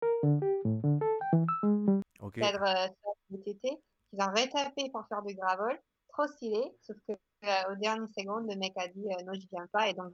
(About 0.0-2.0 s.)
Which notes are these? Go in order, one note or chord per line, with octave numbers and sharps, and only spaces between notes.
A#4
D3
G4
A2
D3
A4
G5
E3
E6
G#3
G3